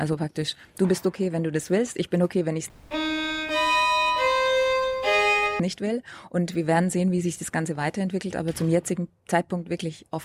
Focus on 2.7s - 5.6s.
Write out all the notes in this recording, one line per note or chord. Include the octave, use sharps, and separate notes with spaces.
D#4
D#5 B5
C5
G#4 D#5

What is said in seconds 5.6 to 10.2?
nicht will. Und wir werden sehen, wie sich das Ganze weiterentwickelt, aber zum jetzigen Zeitpunkt wirklich auf